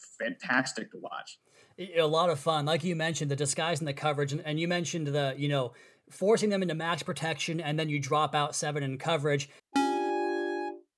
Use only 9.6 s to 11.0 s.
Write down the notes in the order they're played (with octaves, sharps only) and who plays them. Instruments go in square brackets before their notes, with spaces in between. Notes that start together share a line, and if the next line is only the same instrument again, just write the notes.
[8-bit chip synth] C#4 [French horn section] D4 F4 G4 [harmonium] G#5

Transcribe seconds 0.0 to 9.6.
fantastic to watch a lot of fun. Like you mentioned, the disguise and the coverage, and, and you mentioned the, you know, forcing them into max protection, and then you drop out seven in coverage.